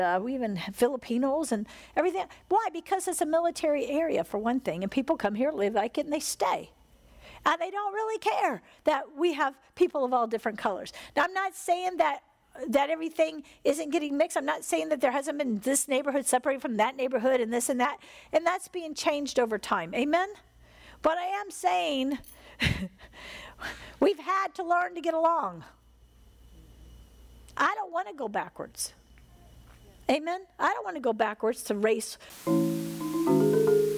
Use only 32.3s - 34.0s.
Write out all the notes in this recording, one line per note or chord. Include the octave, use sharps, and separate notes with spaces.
E3 A3 C#4 E4
D#4
E4
D#3 G#3 C#4 F#4
G#4
A4
G#4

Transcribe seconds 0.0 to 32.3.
uh, we even Filipinos and everything. Why? Because it's a military area for one thing, and people come here, live like it, and they stay. And they don't really care that we have people of all different colors. Now, I'm not saying that that everything isn't getting mixed. I'm not saying that there hasn't been this neighborhood separated from that neighborhood and this and that, and that's being changed over time. Amen? But I am saying we've had to learn to get along. I don't want to go backwards. Amen? I don't want to go backwards to race